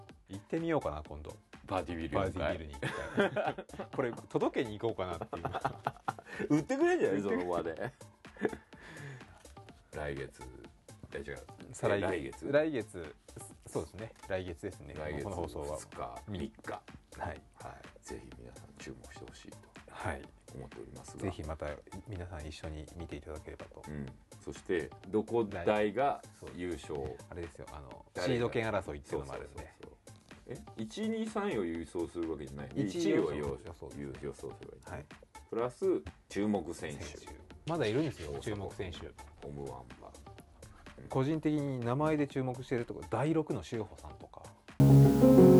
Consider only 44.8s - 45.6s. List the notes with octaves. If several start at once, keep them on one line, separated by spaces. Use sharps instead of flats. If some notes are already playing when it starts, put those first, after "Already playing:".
Already playing: C#2 C#4
C#3
C#3
C4
F#3